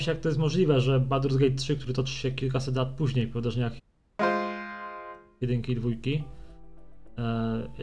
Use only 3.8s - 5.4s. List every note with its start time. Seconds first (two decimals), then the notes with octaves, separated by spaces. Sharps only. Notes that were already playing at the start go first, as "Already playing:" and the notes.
4.19 G#3 F4 C5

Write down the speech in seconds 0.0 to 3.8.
się, jak to jest możliwe, że Baldur's Gate 3, który toczy się kilkaset lat później po wydarzeniach